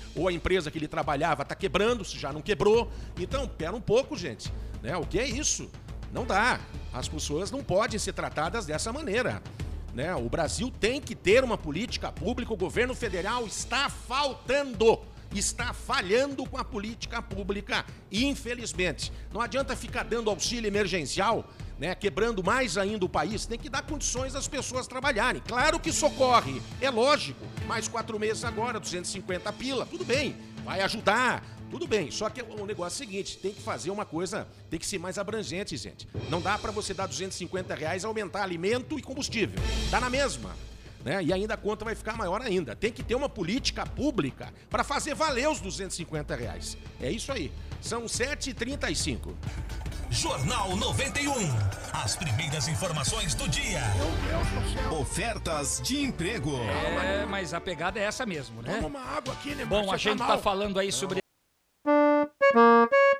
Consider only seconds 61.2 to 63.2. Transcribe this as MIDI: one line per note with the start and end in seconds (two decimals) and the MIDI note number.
61.86 62.23 62
62.42 62.50 73
62.55 62.84 58
62.92 63.12 73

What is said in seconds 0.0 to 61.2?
ou a empresa que ele trabalhava tá quebrando, se já não quebrou. Então, pera um pouco, gente, né? O que é isso? Não dá. As pessoas não podem ser tratadas dessa maneira. Né? O Brasil tem que ter uma política pública, o governo federal está faltando. Está falhando com a política pública, infelizmente. Não adianta ficar dando auxílio emergencial, né, quebrando mais ainda o país. Tem que dar condições às pessoas trabalharem. Claro que socorre, é lógico. Mais quatro meses agora, 250 pila, tudo bem, vai ajudar. Tudo bem, só que o negócio é o seguinte, tem que fazer uma coisa, tem que ser mais abrangente, gente. Não dá para você dar 250 reais e aumentar alimento e combustível. Dá na mesma. Né? E ainda a conta vai ficar maior ainda. Tem que ter uma política pública para fazer valer os 250 reais. É isso aí. São 7h35. Jornal 91. As primeiras informações do dia. Ofertas de emprego. É, mas a pegada é essa mesmo, né? Toma uma água aqui, né? Bom, a gente tá tá mal. falando aí sobre